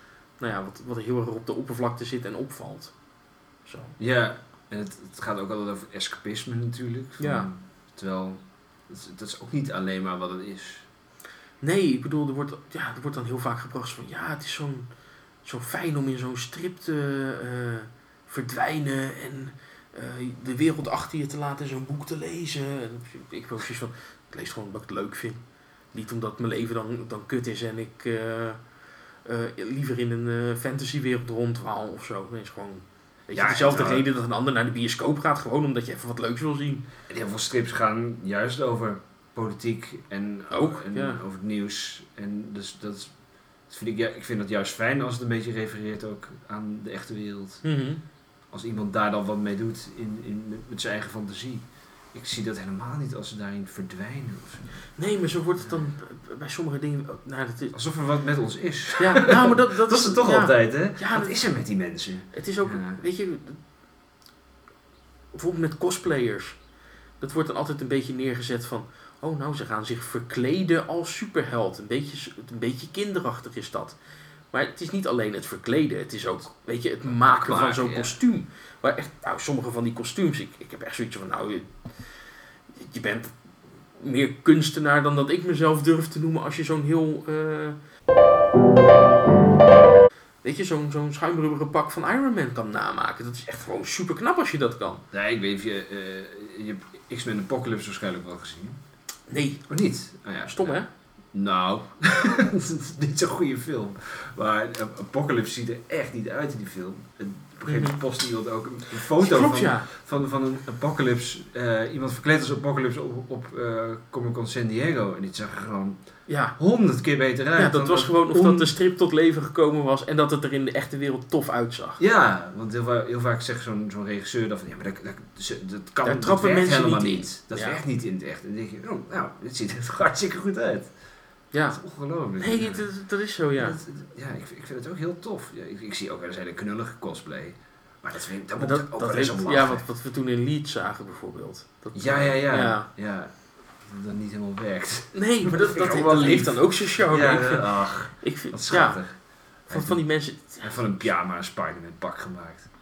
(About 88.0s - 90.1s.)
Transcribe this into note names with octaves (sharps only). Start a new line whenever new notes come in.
C5
D5
B2 G3 B3
C5
D5
G2 D3 A3
D5
C5
D5
B4